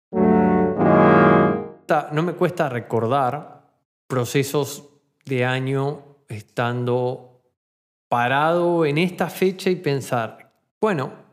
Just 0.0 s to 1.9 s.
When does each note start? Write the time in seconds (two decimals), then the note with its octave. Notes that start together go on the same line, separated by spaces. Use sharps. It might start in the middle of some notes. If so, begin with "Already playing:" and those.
0.14 D2 G2 F#3 A3
0.77 F#2 A#2 D#3 G#3 A#3 E4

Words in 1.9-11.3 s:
no me cuesta recordar procesos de año estando parado en esta fecha y pensar, bueno,